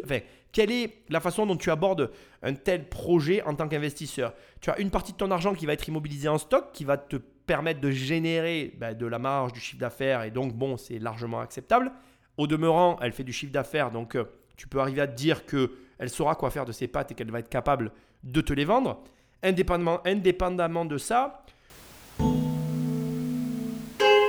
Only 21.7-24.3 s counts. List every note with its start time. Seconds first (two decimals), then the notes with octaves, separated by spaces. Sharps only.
22.19 D#3 A3 B3 A4
24.00 G#4 C5